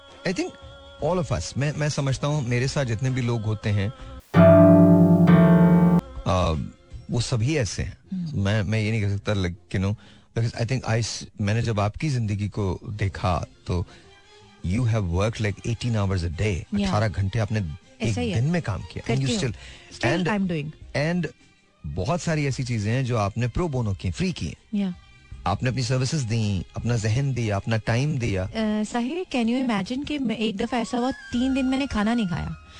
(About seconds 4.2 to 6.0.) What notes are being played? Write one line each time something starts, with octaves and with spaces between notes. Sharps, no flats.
G2 E3 F3 G3 D4 F4
D#2 F3 A3